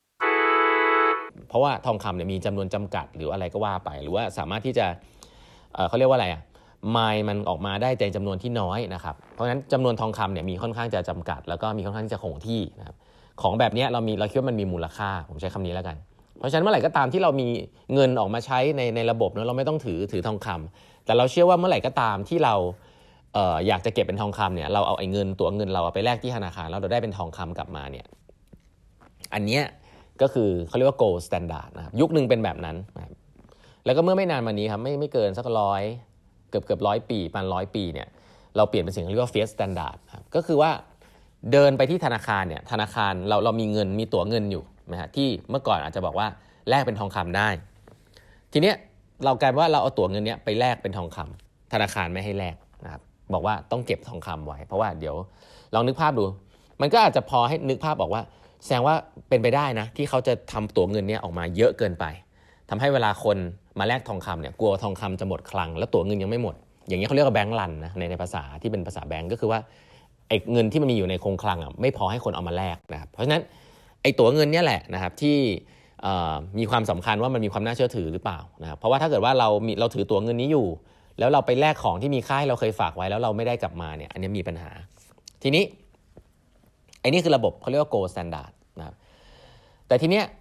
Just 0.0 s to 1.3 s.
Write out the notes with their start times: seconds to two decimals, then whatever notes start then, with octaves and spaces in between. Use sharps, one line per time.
0.21 E4 F#4 G#4 A4 B4 F#5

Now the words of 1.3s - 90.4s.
เพราะว่าทองคำเนี่ยมีจำนวนจำกัดหรืออะไรก็ว่าไป หรือว่าสามารถที่จะเเขาเรียกว่าอะไรอะไมล์มันออกมาได้ในจำนวนที่น้อยนะครับเพราะฉะนั้นจำนวนทองคำเนี่ยมีค่อนข้างจะจำกัด แล้วก็มีค่อนข้างจะคงที่นะครับของแบบนี้เรามีเราคิดว่ามันมีมูลค่า ผมใช้คำนี้แล้วกันเพราะฉะนั้นเมื่อไหร่ก็ตามที่เรามีเงินออกมาใช้ในในระบบเนะเราไม่ต้องถือถือทองคำแต่เราเชื่อว่าเมื่อไหร่ก็ตามที่เราเอออยากจะเก็บเป็นทองคำเนี่ยเราเอาไอ้เงินตัวเงินเราไปแลกที่ธนาคารแล้วเราได้เป็นทองคำกลับมาเนี่ยอันเนี้ย ก็คือเขาเรียกว่า gold standard นะครับยุคหนึ่งเป็นแบบนั้นนะครับ แล้วก็เมื่อไม่นานมานี้ครับไม่ไม่เกินสักร้อยเกือบเกือบร้อยปีประมาณร้อยปีเนี่ย เราเปลี่ยนเป็นสิ่งที่เรียกว่า fiat standard ครับก็คือว่า เดินไปที่ธนาคารเนี่ยธนาคารเราเรามีเงินมีตั๋วเงินอยู่ นะฮะที่เมื่อก่อนอาจจะบอกว่าแลกเป็นทองคำได้ทีเนี้ยเรากลายว่าเราเอาตั๋วเงินเนี้ยไปแลกเป็นทองคำธนาคารไม่ให้แลกนะครับบอกว่าต้องเก็บทองคำไว้ เพราะว่าเดี๋ยวลองนึกภาพดูมันก็อาจจะพอให้นึกภาพบอกว่าแสดงว่าเป็นไปได้นะ ที่เขาจะทำตั๋วเงินเนี้ยออกมาเยอะเกินไปทำให้เวลาคนมาแลกทองคำเนี่ยกลัวทองคำจะหมดคลัง แล้วตั๋วเงินยังไม่หมดอย่างนี้เขาเรียกว่าแบงก์ลันนะในในภาษาที่เป็นภาษาแบงก์ก็คือว่าไอ้เงินที่มันมีอยู่ในคงคลังอะไม่พอให้คนเอามาแลกนะครับเพราะฉะนั้นไอตั๋วเงินเนี่ยแหละนะครับที่มีความสำคัญว่ามันมีความน่าเชื่อถือหรือเปล่านะครับเพราะว่าถ้าเกิดว่าเรามีเราถือตั๋วเงินนี้อยู่แล้วเราไปแลกของที่มีค่าให้เราเคยฝากไว้แล้วเราไม่ได้กลับมาเนี่ยอันนี้มีปัญหาทีนี้ ไอ้นี่คือระบบเขาเรียกว่า gold standard นะครับ แต่ทีเนี้ย